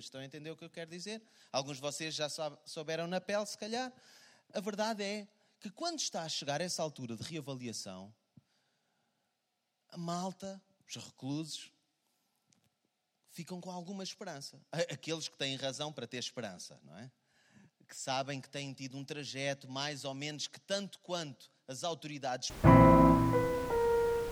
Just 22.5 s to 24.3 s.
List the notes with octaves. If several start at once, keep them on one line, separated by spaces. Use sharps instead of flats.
A#1 E3 C4 B5
B4
A#4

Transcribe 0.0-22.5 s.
Estão a entender o que eu quero dizer? Alguns de vocês já souberam na pele, se calhar. A verdade é que quando está a chegar essa altura de reavaliação, a malta, os reclusos, ficam com alguma esperança. Aqueles que têm razão para ter esperança, não é? que sabem que têm tido um trajeto mais ou menos que, tanto quanto as autoridades